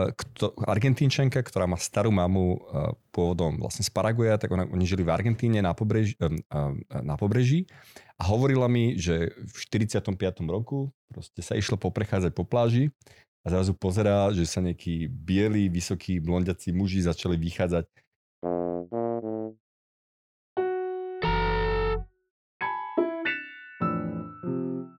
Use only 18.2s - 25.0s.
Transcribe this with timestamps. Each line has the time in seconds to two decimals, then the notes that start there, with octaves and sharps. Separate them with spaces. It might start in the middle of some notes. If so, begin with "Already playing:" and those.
18.43 F2
18.92 A#2
19.22 A2
20.57 F#4
21.23 F#1 E3 A4 A#5
22.61 G#5 A5 B5 G#6 C#7
22.97 E4
23.25 F#6 A6 B6 C#7 E7 F7
23.80 F2 A2 E3 D4 E6
24.43 C3 F3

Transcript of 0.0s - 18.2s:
kto, argentínčanka, ktorá má starú mamu uh, pôvodom vlastne z Paraguaja, tak ona, oni žili v Argentíne na pobreží, na pobreží a hovorila mi, že v 45. roku proste sa išlo poprechádzať po pláži a zrazu pozerá, že sa nejakí bieli, vysokí, blondiaci muži začali vychádzať